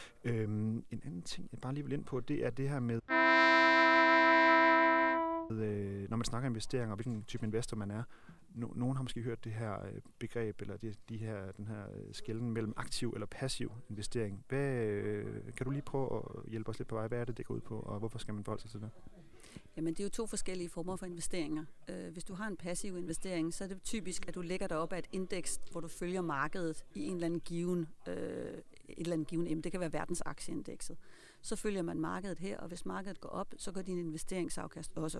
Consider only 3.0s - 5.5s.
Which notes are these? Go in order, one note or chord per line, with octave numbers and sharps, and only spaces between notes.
C4 E4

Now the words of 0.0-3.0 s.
Øhm, en anden ting, jeg bare lige vil ind på, det er det her med,